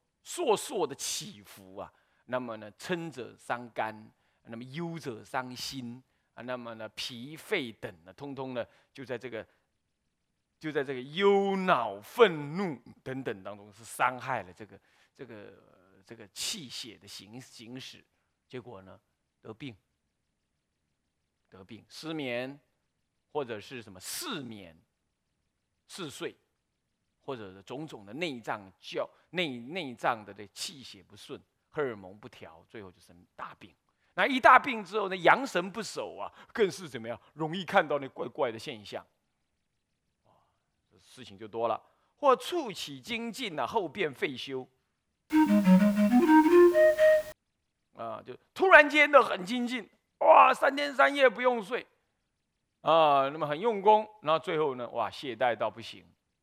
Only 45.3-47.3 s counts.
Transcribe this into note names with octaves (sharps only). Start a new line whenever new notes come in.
D#4
G#3
F#3
G#3
G#3
B3
F4
D#4
D#4
F4
D#5
D#5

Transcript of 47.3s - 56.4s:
啊，就突然间的很精进，哇，三天三夜不用睡，啊，那么很用功，然后最后呢，哇，懈怠到不行，